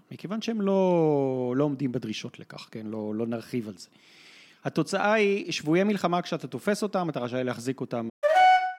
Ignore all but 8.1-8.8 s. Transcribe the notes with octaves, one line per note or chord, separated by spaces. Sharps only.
D5
D#5
F#5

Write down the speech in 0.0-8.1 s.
מכיוון שהם לא, לא עומדים בדרישות לכך, כן? לא, לא נרחיב על זה. התוצאה היא, שבויי מלחמה כשאתה תופס אותם, אתה רשאי להחזיק אותם